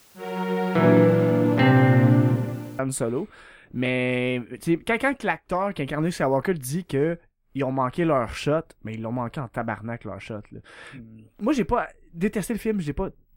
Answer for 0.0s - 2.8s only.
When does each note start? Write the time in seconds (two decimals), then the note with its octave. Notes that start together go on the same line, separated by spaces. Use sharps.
0.14 F#3 A#4
0.75 A#2 E3 D4
1.58 C3 C4